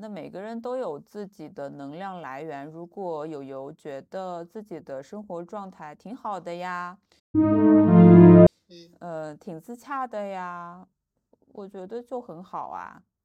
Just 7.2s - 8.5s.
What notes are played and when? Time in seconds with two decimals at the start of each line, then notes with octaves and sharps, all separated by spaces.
7.34 G#2 D#4
7.52 A3
7.69 G#2
7.87 F3 F4
8.04 G#2 E4
8.22 A3 D#4